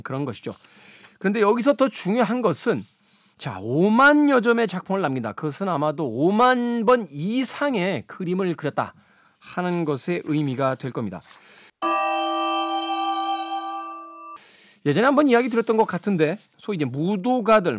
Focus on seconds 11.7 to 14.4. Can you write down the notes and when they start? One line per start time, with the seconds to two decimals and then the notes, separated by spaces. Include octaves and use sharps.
11.83 E4 D#5 G5 D6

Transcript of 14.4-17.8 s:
예전에 한번 이야기 들었던 것 같은데 소위 이제 무도가들,